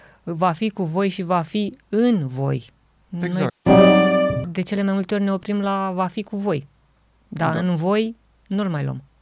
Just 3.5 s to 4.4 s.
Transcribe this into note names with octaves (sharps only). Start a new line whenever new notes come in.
F#3 G3 C4 D#4 D5 F#5